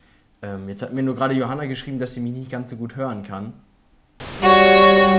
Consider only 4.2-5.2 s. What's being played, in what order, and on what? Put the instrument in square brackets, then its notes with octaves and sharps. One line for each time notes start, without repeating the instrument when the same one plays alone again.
[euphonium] G3 [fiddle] F#4 C#5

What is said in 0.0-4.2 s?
Ähm, jetzt hat mir nur gerade Johanna geschrieben, dass sie mich nicht ganz so gut hören kann.